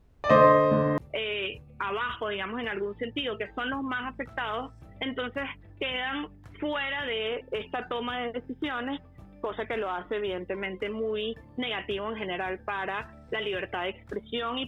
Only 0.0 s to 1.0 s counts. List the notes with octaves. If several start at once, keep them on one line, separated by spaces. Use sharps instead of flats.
D5
D3 C5 D#5
D3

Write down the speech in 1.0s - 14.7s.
eh, abajo, digamos, en algún sentido, que son los más afectados, entonces quedan fuera de esta toma de decisiones, cosa que lo hace evidentemente muy negativo en general para la libertad de expresión y